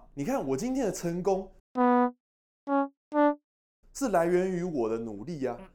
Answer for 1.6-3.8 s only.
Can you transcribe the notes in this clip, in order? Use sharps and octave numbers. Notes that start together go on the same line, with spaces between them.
B3
C#4
D4